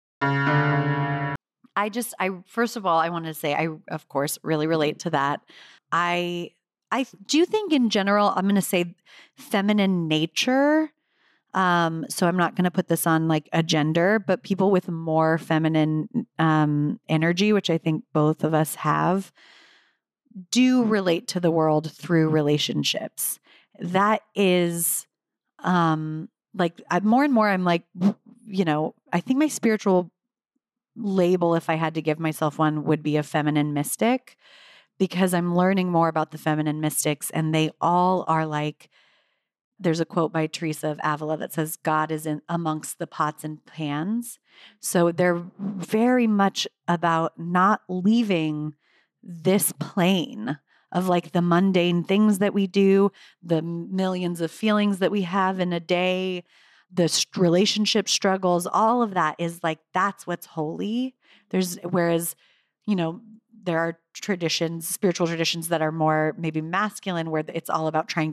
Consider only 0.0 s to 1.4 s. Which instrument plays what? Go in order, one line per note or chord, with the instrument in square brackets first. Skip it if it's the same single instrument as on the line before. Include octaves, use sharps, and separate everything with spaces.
[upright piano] C#3
D3
C#3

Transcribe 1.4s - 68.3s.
I just I first of all I want to say I of course really relate to that. I I do think in general I'm going to say feminine nature um so I'm not going to put this on like a gender but people with more feminine um energy which I think both of us have do relate to the world through relationships. That is um like I, more and more I'm like you know, I think my spiritual label, if I had to give myself one, would be a feminine mystic because I'm learning more about the feminine mystics and they all are like, there's a quote by Teresa of Avila that says, God is in amongst the pots and pans. So they're very much about not leaving this plane of like the mundane things that we do, the millions of feelings that we have in a day, the relationship struggles, all of that is like that's what's holy. There's whereas, you know, there are traditions, spiritual traditions that are more maybe masculine where it's all about trying